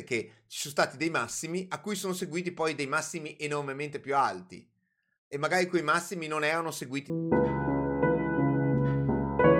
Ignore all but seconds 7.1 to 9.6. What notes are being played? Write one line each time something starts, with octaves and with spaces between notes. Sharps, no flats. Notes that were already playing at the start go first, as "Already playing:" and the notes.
Already playing: E3
C#2 B4
C#4
E3 B4
C#3
C#2
C#2
B4
E3 C#5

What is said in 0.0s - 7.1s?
che ci sono stati dei massimi a cui sono seguiti poi dei massimi enormemente più alti. E magari quei massimi non erano seguiti